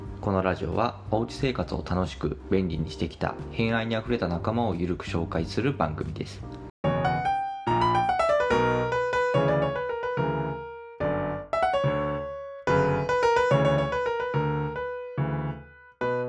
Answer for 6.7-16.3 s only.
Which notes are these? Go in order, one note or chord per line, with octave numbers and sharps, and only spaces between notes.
F#1 E2 B2 C#5
F#5
G5
A#1 A#2 A#5
B5
G5
F#5
E5
D5
B4
B1 B2 A#4
B4
B4
D2 C#3 E3 C#5
D5
C#5
B4
A#4
B4
D2 C#3 E3 A#4
G1 F#2 D3 D5
E5
F#5
C#5
D2 D3
G1 F#2 C#3 B4
B4
A#4
B4
D2 C#3 E3 C#5
C#5
C#5
B4
A#4
B4
D2 D3 A#4
B4
D2 C#3 E3
B2 B4